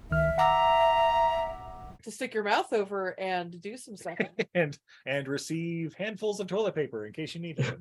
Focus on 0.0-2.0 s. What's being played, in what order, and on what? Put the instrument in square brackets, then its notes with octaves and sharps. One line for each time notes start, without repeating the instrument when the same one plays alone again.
[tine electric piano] C#2 D#3 F6 [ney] E5
[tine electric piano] F#5 D6 E6 [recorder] A#5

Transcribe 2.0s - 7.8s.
to stick your mouth over and do some stuff. And and receive handfuls of toilet paper in case you need it.